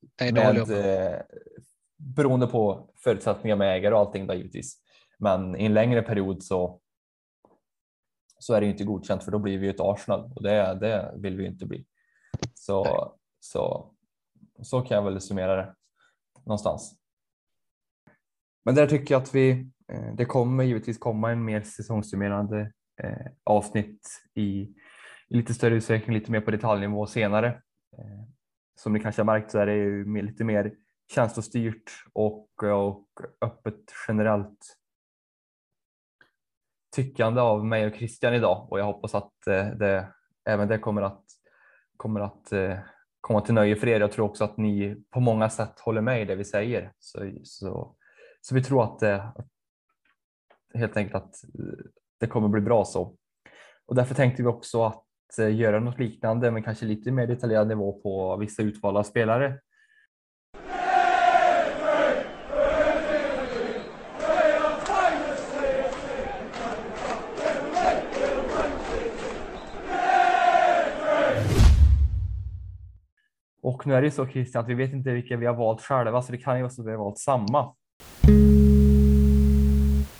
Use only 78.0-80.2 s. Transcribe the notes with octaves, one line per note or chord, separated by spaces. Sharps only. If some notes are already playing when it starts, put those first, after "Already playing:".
C#2 G#3